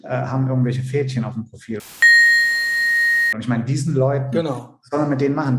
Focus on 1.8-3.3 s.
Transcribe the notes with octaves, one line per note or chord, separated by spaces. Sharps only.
A#6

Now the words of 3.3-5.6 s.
Und ich meine, diesen Leuten, genau. was soll man mit denen machen?